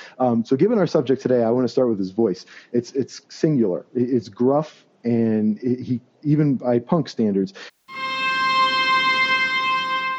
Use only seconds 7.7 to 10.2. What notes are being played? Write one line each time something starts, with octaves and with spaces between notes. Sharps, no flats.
C5 C6